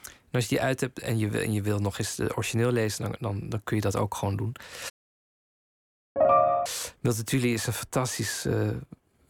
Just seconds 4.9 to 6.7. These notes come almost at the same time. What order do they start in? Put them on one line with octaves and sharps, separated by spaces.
C#5 D#5 F5 D6